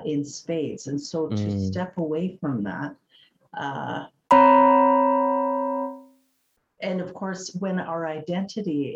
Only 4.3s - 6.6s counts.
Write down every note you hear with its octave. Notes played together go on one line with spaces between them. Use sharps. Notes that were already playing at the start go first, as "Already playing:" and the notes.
C4 C#5 A#5 B5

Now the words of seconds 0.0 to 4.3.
in spades. And so to Mm. step away from that, uh,